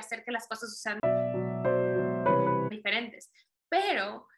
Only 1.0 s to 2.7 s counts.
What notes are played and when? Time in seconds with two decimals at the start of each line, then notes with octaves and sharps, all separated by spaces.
1.03 B2 F#3 D5 E5
1.34 B2 F#3
1.65 B2 F#3 C5 D5
1.95 B2 F#3
2.26 C3 E3 G3 B4 C#5
2.46 B4